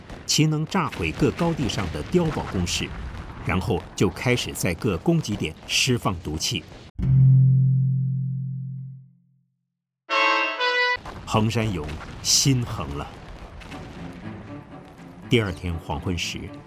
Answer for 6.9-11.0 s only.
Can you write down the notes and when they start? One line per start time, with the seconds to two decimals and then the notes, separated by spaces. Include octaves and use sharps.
6.99 C3 F3
10.10 D#4 E4 A4 C5 C#5
10.59 B4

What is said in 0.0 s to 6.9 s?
其能炸毁各高地上的碉堡工事。然后就开始在各攻击点释放毒气，